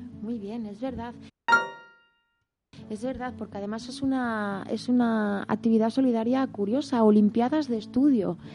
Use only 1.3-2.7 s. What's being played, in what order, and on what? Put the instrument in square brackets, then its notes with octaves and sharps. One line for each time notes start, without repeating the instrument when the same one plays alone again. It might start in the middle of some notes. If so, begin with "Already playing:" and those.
[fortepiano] A#5 F6